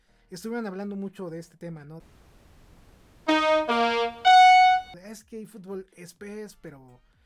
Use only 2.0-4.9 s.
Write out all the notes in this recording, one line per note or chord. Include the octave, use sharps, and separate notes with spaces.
D#4
A#3
F#5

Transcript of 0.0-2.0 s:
estuvieron hablando mucho de este tema, ¿no?